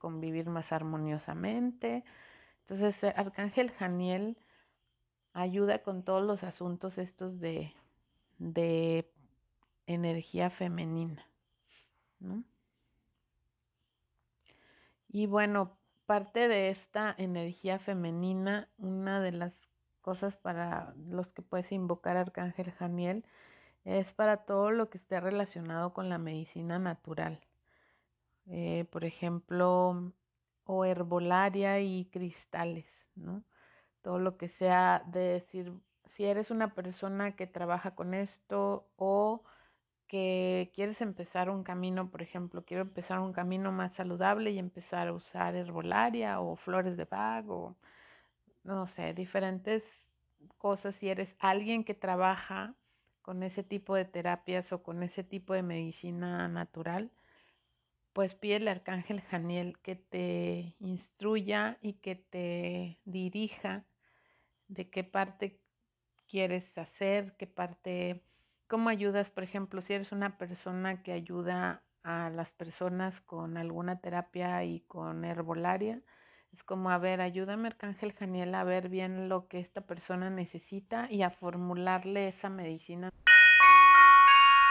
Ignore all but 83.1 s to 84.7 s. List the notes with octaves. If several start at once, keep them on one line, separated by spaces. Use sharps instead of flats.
F#6 A#6 D#7 F#7
C#6 F#6 C#7
C#6 F6 A#6
C#6 G#6 C#7 F7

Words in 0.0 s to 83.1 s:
convivir más armoniosamente. Entonces, eh, Arcángel Janiel ayuda con todos los asuntos estos de, de energía femenina. Y bueno, parte de esta energía femenina, una de las cosas para los que puedes invocar Arcángel Janiel es para todo lo que esté relacionado con la medicina natural. Eh, por ejemplo, o herbolaria y cristales, ¿no? Todo lo que sea de decir, si eres una persona que trabaja con esto o que quieres empezar un camino, por ejemplo, quiero empezar un camino más saludable y empezar a usar herbolaria o flores de Bach o no sé, diferentes cosas. Si eres alguien que trabaja con ese tipo de terapias o con ese tipo de medicina natural, pues pide el arcángel Janiel que te instruya y que te dirija de qué parte quieres hacer, qué parte, cómo ayudas, por ejemplo, si eres una persona que ayuda a las personas con alguna terapia y con herbolaria. Es como, a ver, ayúdame Arcángel Janiel a ver bien lo que esta persona necesita y a formularle esa medicina